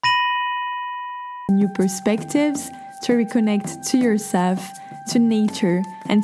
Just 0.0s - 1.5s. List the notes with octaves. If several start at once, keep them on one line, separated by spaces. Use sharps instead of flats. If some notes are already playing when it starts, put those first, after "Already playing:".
B5 A#6 D#7 F#7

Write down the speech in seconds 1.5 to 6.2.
new perspectives, to reconnect to yourself, to nature, and